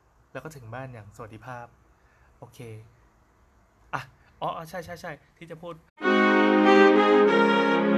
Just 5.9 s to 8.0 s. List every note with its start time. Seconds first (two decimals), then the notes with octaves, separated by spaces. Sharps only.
6.03 G#3 C4 D#4 F#4
6.65 G4
6.97 G#4
7.27 F3 G#3 C#4 A#4